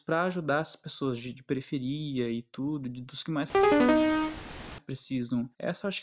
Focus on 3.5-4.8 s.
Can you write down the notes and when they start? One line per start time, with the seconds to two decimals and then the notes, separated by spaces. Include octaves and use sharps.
3.55 G4
3.63 G#4
3.72 D4
3.80 B3
3.89 D#4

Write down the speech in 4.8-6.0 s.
precisam. Essa acho